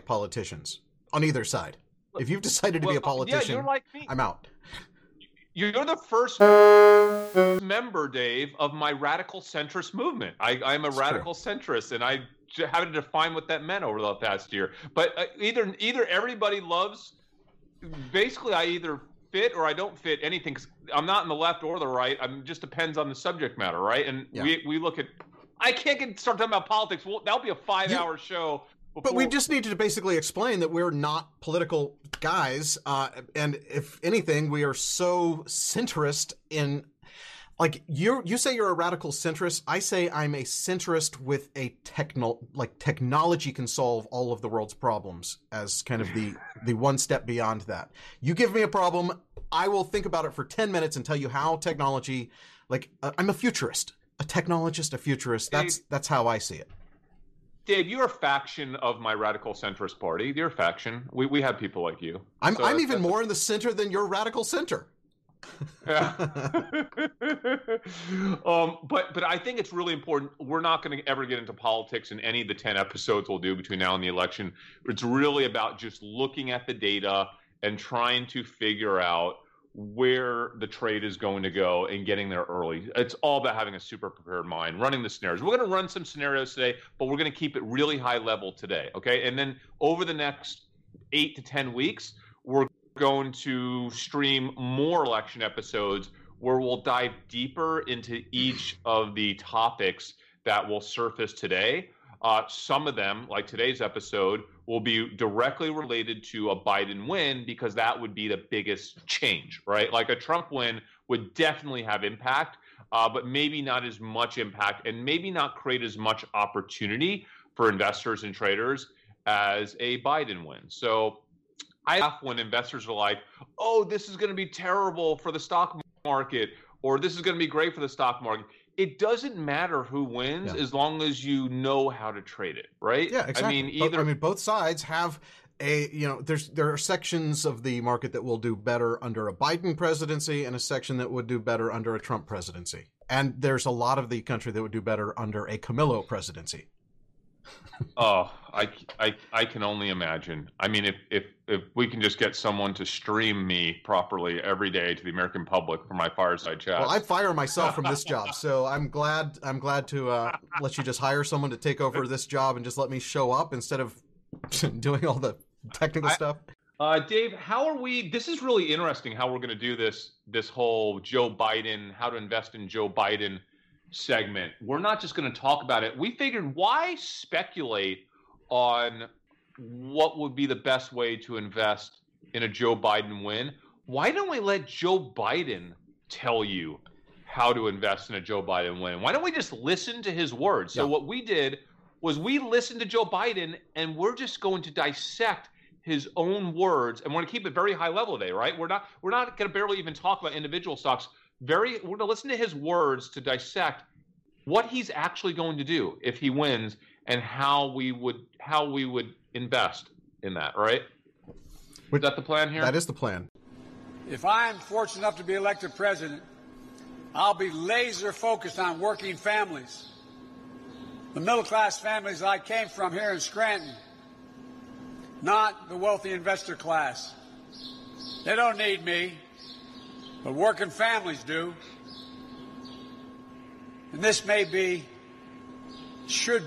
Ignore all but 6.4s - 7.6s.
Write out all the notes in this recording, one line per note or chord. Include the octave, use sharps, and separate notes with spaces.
G#3
F#3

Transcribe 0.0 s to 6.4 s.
politicians on either side. If you've decided to well, be a politician, yeah, like I'm out. You're the first